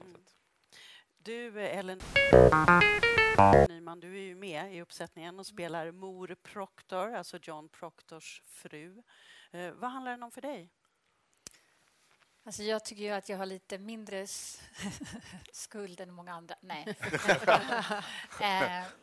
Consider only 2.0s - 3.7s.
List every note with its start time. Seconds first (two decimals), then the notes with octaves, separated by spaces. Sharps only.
2.16 C#5
2.33 B1
2.52 D#3
2.68 F3
2.81 G#4
3.03 A#4
3.18 A4
3.39 G2
3.53 C#2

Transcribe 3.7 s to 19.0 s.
Nyman, du är ju med i uppsättningen och spelar mor Proctor, alltså John Proctors fru. Eh, vad handlar den om för dig? Alltså jag tycker ju att jag har lite mindre skuld än många andra. Nej. eh,